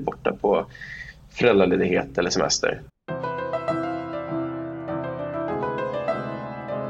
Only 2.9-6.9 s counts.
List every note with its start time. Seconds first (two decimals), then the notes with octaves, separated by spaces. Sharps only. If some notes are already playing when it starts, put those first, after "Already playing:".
3.08 E2 C3 E3 C5
3.23 B4
3.38 C5
3.53 E5
3.68 E2 C3 E3 E5
3.83 F5
4.13 D5
4.28 E2 C3 E3
4.88 E2 C3 E3 D5
5.04 C5
5.19 D4
5.34 E4
5.48 D2 C3 G#3 G#4
5.63 B4
5.78 C5
5.93 D5
6.08 D2 C3 G#3 E5
6.68 C3 G#3 D5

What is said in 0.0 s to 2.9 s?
borta på föräldraledighet eller semester.